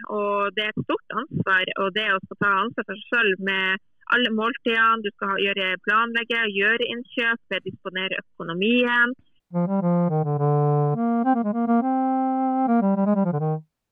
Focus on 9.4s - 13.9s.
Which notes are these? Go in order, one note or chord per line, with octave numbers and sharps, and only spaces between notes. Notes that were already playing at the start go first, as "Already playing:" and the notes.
F3
G3
F3
D#3
D3
D3
A#3
C4
A#3
G#3
A#3
A#3
C4
A#3
G3
G3
G#3
G3
F3
D3
D#3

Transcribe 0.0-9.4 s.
Og det er et stort ansvar. Og det å ta ansvar for seg selv med alle måltidene, du skal gjøre planlegge, gjøre innkjøp, disponere økonomien.